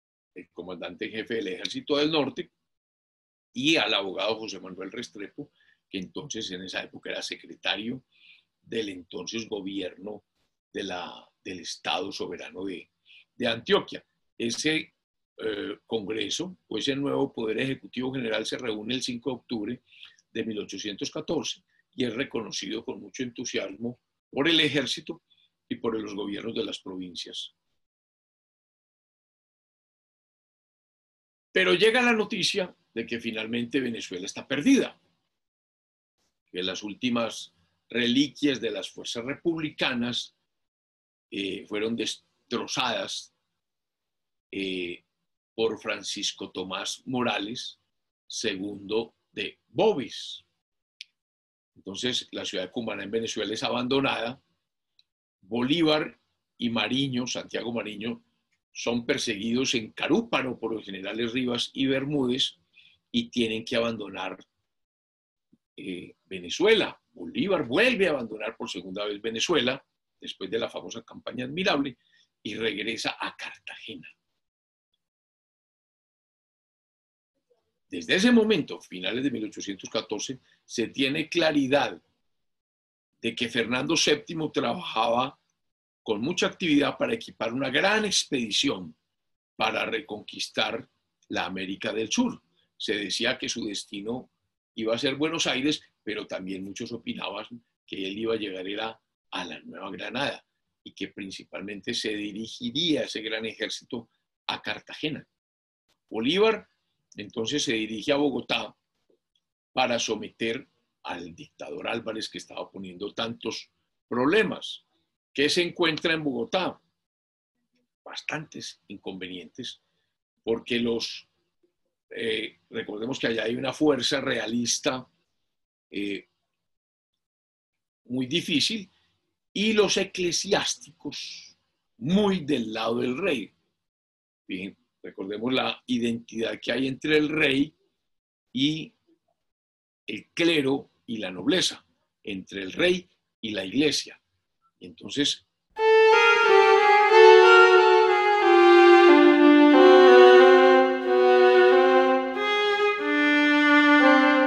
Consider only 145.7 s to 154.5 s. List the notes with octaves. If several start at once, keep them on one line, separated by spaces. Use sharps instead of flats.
A4
G#4 A#4
G4 A4
G#4
F#4 A4
A#4
A4
G#4
F4 G4
D4
D4
C4 F#4
B3
C4
B3 F#4
C4
G#4
D4
C4